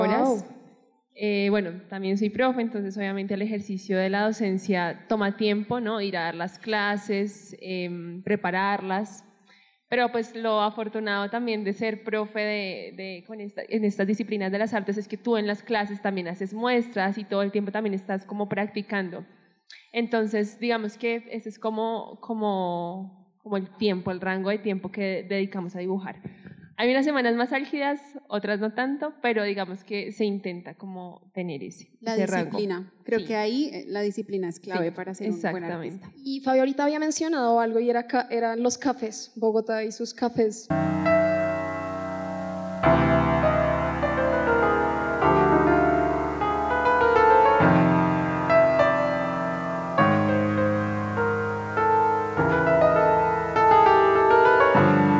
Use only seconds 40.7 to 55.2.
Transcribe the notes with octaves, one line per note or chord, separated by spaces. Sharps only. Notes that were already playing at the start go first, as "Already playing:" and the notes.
Already playing: F#2 D#3 E5
E5
D2 C3 E3
D#5
D5
C5
B4
A#4
G#4
D2 D3 F3 G4
F#4
D#4
F4
G#4
B4
B4
A#4
A4
C5
C#5
F2 C3 D#3
E5
D5
G#2 D#3 C#5
C5
C5
A#4
A4
D#2 C#3 E3 A#4
B4
E5
D#5
A4
A4
G#4
G4
A4
A#4
B4
C#5
G2 D3 F3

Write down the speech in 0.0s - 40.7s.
horas. Eh, bueno, también soy profe, entonces obviamente el ejercicio de la docencia toma tiempo, ¿no? Ir a dar las clases, em, prepararlas. Pero pues lo afortunado también de ser profe de, de- con esta- en estas disciplinas de las artes es que tú en las clases también haces muestras y todo el tiempo también estás como practicando. Entonces, digamos que ese es como, como, como el tiempo, el rango de tiempo que dedicamos a dibujar. Hay unas semanas más álgidas, otras no tanto, pero digamos que se intenta como tener ese, La ese rango. disciplina. Creo Sí. que ahí eh, la disciplina es clave Sí, para ser un buen exactamente. artista. Y Fabio ahorita había mencionado algo y era eran los cafés, Bogotá y sus cafés